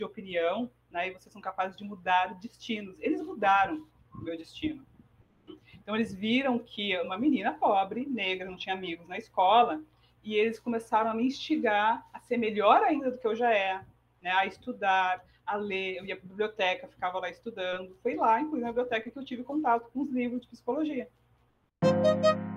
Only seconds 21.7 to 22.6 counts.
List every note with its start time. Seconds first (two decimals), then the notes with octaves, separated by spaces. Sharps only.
21.82 G#2 F3 C4 C5
22.03 D#5
22.22 D#5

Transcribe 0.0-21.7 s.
de opinião, né? e vocês são capazes de mudar destinos. Eles mudaram o meu destino. Então, eles viram que uma menina pobre, negra, não tinha amigos na escola, e eles começaram a me instigar a ser melhor ainda do que eu já é, né? a estudar, a ler. Eu ia para a biblioteca, ficava lá estudando. Foi lá, inclusive na biblioteca, que eu tive contato com os livros de psicologia.